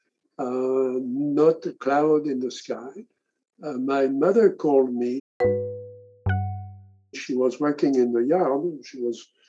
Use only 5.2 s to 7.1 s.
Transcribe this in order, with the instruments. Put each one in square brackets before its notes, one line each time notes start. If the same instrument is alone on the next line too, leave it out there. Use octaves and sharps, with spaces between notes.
[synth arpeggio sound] G#2 F#4 [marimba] B4
[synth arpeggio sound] G2 F#5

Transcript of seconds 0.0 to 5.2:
uh, not a cloud in the sky. Uh, my mother called me.